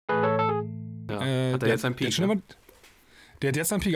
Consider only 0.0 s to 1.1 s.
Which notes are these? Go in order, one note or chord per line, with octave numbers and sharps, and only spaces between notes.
A2 E3 A3 G#4 B4
A4 C#5
A4
G#4